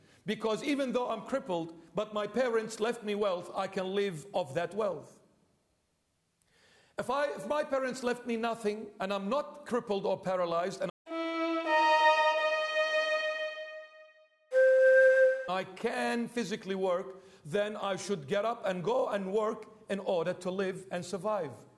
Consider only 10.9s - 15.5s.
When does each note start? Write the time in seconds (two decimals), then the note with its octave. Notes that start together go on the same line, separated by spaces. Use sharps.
11.09 E4
11.67 D#5 A#5
12.40 D#5
14.53 C5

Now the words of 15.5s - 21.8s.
I can physically work, then I should get up and go and work in order to live and survive.